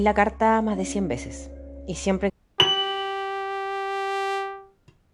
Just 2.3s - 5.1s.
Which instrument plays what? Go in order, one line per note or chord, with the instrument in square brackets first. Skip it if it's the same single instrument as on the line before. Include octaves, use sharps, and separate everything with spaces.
[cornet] G4 [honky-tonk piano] F#7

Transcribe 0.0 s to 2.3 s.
la carta más de 100 veces y siempre